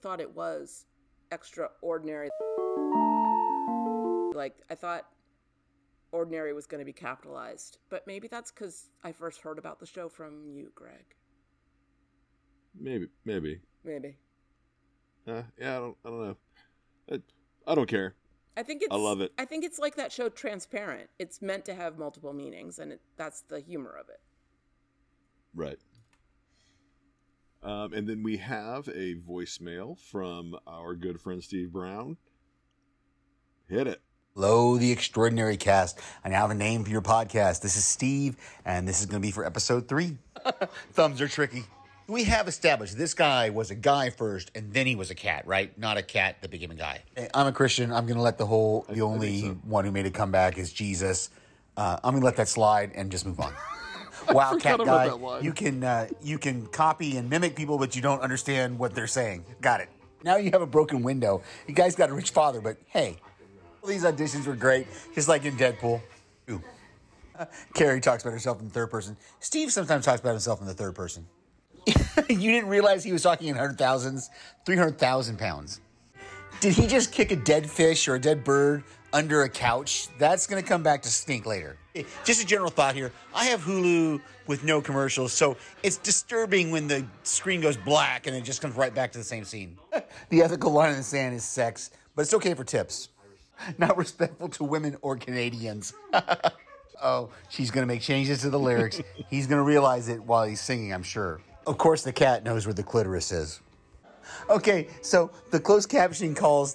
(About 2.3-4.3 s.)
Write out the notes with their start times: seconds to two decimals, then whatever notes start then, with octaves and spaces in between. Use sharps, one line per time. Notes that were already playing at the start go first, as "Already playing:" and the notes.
Already playing: D#5
2.40 A4
2.58 F#4
2.77 D4
2.92 A3 A#5
3.01 A5
3.13 A4 A#5
3.25 A5
3.31 F4
3.50 C#4
3.68 A#3
3.86 A4
4.04 F4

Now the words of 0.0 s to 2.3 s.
thought it was extraordinary.